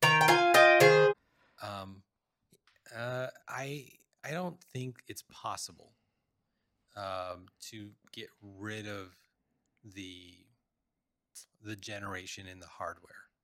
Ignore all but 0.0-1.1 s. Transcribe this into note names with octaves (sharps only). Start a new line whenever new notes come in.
D#3 G5 A#5
G5
F4 F5 G#5
F4 D#5 G5
D#3 G#4 C5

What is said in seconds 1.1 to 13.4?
Um, uh, I I don't think it's possible um, to get rid of the the generation in the hardware.